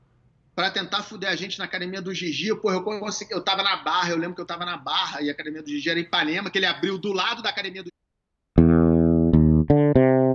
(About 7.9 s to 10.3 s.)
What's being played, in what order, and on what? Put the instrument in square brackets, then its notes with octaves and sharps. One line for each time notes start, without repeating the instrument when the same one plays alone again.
[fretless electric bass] E2
D#2
D3
C3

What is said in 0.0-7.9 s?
para tentar fuder a gente na academia do Gigi. Porra, eu, consegui, eu tava na barra, eu lembro que eu tava na barra e a academia do Gigi era em Ipanema, que ele abriu do lado da academia do